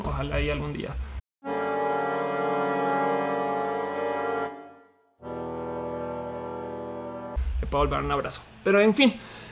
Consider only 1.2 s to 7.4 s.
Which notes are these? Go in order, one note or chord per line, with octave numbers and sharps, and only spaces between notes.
F#2 D3 G3 A#3 C#4
E2 B2 G3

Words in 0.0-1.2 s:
Ojalá y algún día